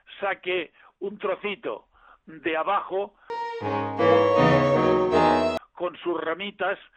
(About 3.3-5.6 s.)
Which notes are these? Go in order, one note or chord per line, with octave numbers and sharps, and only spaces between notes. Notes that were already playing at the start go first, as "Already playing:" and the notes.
Already playing: A#4
G#2 D#3 G#3 C#4
G#2 E3 A#3 C#5
D#2 C#3 E3 B3 D#4
D#2 D#3 F#3
E2 D#3 G#3 E5